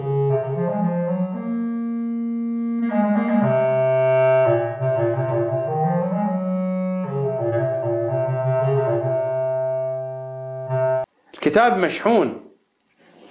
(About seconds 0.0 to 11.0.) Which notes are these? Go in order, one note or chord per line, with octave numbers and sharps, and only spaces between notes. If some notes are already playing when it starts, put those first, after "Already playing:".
Already playing: C#3
C3
C#3
F3
G#3
F3
F#3
A#3
A#3
G#3
G#3
A#3
G#3
C3
A#2
C3
A#2
C3
C3
A#2
C3
D#3
F3
F#3
G#3
F#3
C#3
C3
A#2
A#2
C3
A#2
C3
C3
C3
C#3
C3
A#2
C3
C3